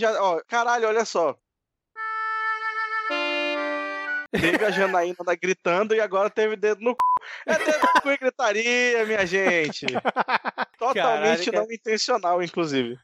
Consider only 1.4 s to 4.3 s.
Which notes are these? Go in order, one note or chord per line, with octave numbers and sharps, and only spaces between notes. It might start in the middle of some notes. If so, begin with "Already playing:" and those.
A4
D4 F4
G4
F#5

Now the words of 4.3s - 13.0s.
Teve a Janaína gritando e agora teve dedo no c. É dedo cu e gritaria, minha gente. Totalmente Caralho, não intencional, inclusive.